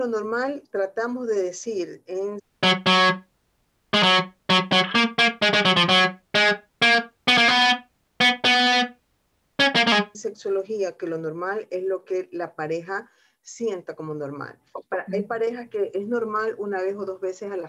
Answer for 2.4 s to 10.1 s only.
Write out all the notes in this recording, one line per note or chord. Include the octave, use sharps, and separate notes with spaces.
F#3
F#3
G#3
F#3
F#3
F#3
A#3
A#3
G#3
G#3
F#3
F3
F#3
G#3
A#3
B3
A#3
B3
B3
B3
C#4
A#3
A#3
G#3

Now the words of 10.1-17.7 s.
sexología que lo normal es lo que la pareja sienta como normal. hay parejas que es normal una vez o dos veces a la